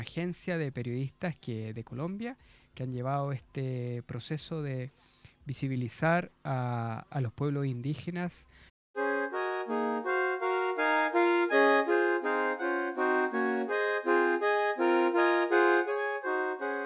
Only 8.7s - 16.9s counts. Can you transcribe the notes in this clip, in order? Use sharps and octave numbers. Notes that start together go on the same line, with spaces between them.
C#4 G#4 C5
F#4 A#4 D#5 G#5
A#3 D#4 G#4
F#4 C5 F5
F#4 A#4 F5
D#4 A#4 F5 G#5
F4 A#4 F5
C#4 G#4 D#5 G#5
F4 G#4 C5
C4 D#4 G#4 C5 F5
C#4 F4 C5 F#5
C4 D#4 F#4 C5
A#3 C#4 F#4 C#5
G#4 C5 D#5 G#5
C4 F4 G#4 C5
G#4 D#5 G#5
C4 F4 A#4
F4 A#4 D#5 G#5
F4 G#4 C5 F#5
G#4 C#5 G#5
D#4 F#4 C5
C#4 G#4 C5 F#5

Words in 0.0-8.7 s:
agencia de periodistas que, de Colombia que han llevado este proceso de visibilizar a, a los pueblos indígenas